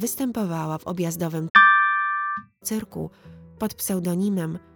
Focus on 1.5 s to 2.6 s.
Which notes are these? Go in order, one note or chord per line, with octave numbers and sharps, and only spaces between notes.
D6 G6 A6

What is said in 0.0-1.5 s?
występowała w objazdowym